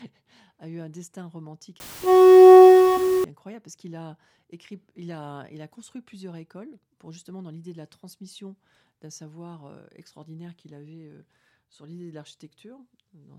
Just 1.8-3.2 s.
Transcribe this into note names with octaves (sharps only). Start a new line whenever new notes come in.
F#4